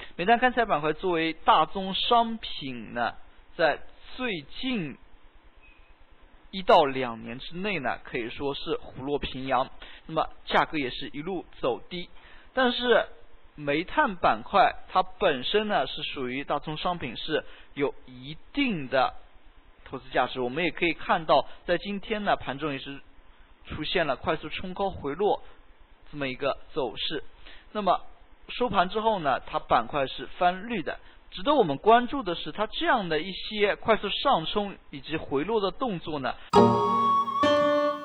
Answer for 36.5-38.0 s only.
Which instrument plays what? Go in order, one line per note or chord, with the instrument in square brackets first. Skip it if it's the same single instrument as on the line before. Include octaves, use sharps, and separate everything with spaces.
[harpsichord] A#2 G#4 D#6 [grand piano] A#5 [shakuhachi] C#6
[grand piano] D4 G7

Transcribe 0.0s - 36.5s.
煤炭开采板块作为大宗商品呢，在最近一到两年之内呢，可以说是虎落平阳，那么价格也是一路走低，但是。煤炭板块它本身呢是属于大宗商品，是有一定的投资价值。我们也可以看到，在今天呢盘中也是出现了快速冲高回落这么一个走势。那么收盘之后呢，它板块是翻绿的。值得我们关注的是，它这样的一些快速上冲以及回落的动作呢，